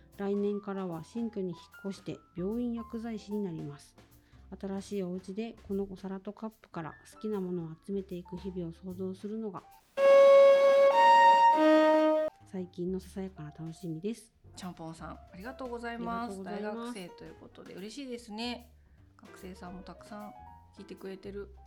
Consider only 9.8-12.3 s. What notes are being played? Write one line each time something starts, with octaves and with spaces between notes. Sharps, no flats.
C#5
A#5
D#4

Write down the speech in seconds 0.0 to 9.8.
来年からは新居に引っ越して病院薬剤師になります。新しいお家でこのお皿とカップから好きなものを集めていく日々を想像するのが